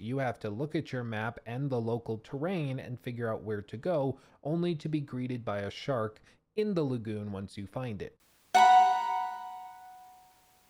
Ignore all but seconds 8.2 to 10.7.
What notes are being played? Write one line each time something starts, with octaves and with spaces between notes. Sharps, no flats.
F#5 A#5 B5